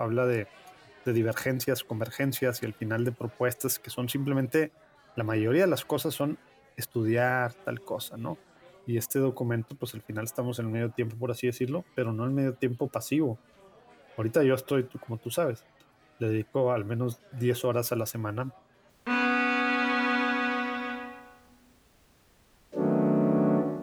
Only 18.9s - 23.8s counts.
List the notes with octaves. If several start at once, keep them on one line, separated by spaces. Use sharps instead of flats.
B3 C#4
D#3 F#3 A3 B3 C#4 D4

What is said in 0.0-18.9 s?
habla de, divergencias, convergencias y al final de propuestas que son simplemente, la mayoría de las cosas son estudiar tal cosa, ¿no? Y este documento, pues al final estamos en el medio tiempo, por así decirlo, pero no en medio tiempo pasivo. Ahorita yo estoy, como tú sabes, le dedico al menos 10 horas a la semana